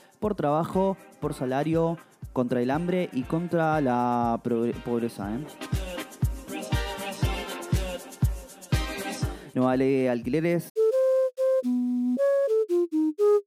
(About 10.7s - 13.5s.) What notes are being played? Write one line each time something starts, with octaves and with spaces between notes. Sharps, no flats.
A4
C5
C5
B3
C#5
A4
F4
D#4
G#4